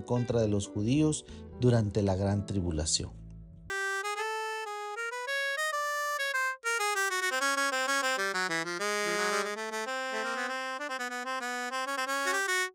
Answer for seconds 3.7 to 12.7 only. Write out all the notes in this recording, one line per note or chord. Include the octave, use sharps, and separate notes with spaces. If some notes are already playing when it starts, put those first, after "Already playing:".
Already playing: G4
G#4
G#4
A4
G#4
A#4
B4
C#5
D#5
D5
C#5
C5
A#4
G#4
G4
F#4
F#4
C4
C#4
C#4
C4
C#4
C4
G3
F#3
E3
F3
G#3
F3
F#3
G3
G#3
A3
A3
C4
A3
A#3
B3
C4
D4
C4
B3
B3
C4
B3
C4
C#4
C4
C#4
F#4
G4
F#4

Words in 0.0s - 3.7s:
contra de los judíos durante la gran tribulación.